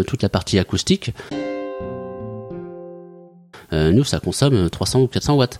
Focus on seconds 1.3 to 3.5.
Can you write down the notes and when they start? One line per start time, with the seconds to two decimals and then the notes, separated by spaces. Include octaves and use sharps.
1.31 D4 G4 C5 F5
1.80 F#2 B2
2.20 A2
2.50 F3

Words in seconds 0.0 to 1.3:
toute la partie acoustique,